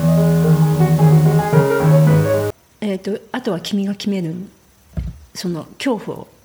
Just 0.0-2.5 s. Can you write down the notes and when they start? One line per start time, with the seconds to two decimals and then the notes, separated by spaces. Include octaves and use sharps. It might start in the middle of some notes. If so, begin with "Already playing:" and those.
Already playing: E2
0.08 D#5
0.17 G#3
0.43 D#3 A#4
0.62 G#4
0.71 E2
0.80 F#4
0.98 D#2 G#4
1.12 F#4
1.25 G#3 F#4
1.39 G#4
1.52 C#3 A#4
1.70 A#4
1.80 D#2
1.88 C#5
2.07 G#2 B4
2.25 C#5
2.34 G#3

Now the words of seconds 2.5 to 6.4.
えー、とあとは君が決めるその恐怖を